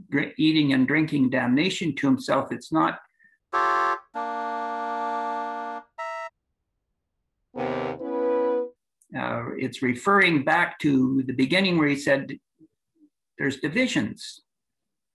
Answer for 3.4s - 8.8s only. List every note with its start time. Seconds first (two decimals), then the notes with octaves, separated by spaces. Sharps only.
3.53 F4 G4 A4 C#5
4.15 A#3 D4
5.98 E5 A#5
7.55 D#2 C3 B3
8.00 B3 C#4 E4 B4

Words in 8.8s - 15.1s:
uh, it's referring back to the beginning where he said, there's divisions.